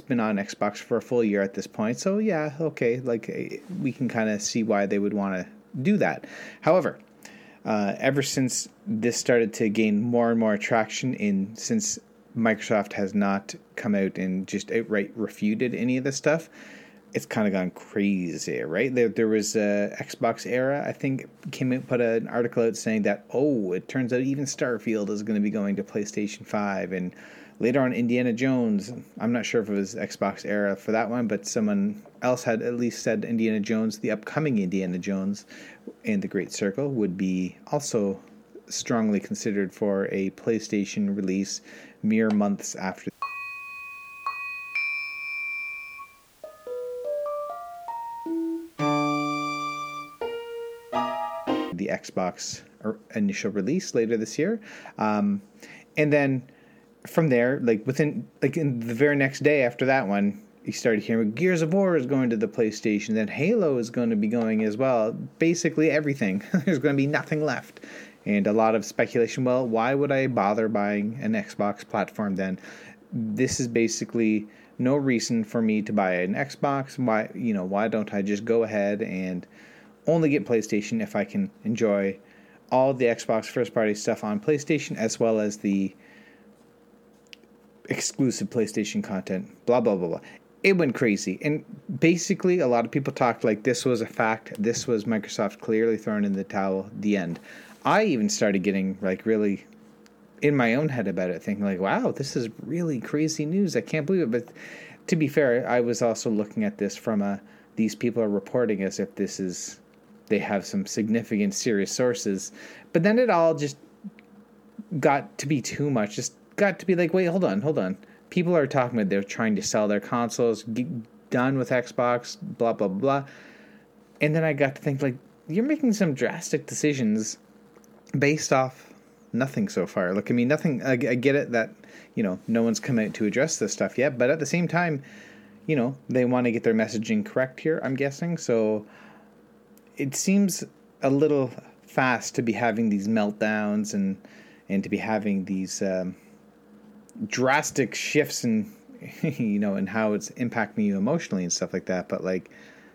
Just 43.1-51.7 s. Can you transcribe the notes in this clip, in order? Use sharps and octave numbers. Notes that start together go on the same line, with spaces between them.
C#6
C#6
D7
D#5
B4
D5
D6
F5
A#5
E4
D3 D6
A#4
D#5 E5 G#5 A#5 D6 D#6
C4 D#4 F4 A#4 C5